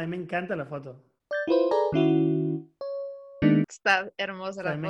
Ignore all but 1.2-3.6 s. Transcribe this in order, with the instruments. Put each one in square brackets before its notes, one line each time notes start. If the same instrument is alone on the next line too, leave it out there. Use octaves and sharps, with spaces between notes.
[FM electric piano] D5 G6 A6
E4 F4 B4 C5
G#4 A4 B4 D5 G#5 A#5
D#3 C#4 E4 F#4
C#5
D#3 G#3 A#3 B3 D4 D#4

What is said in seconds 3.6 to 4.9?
Está hermosa o sea, la a mí foto.